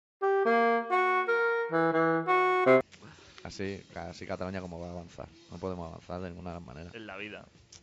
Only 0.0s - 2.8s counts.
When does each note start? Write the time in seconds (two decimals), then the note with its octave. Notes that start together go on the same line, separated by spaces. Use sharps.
0.22 G4
0.45 A#3
0.91 F#4
1.28 A#4
1.72 E3
1.93 E3
2.28 F#4
2.66 C3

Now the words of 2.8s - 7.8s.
Así, así Cataluña como va a avanzar. No podemos avanzar de ninguna manera. En la vida.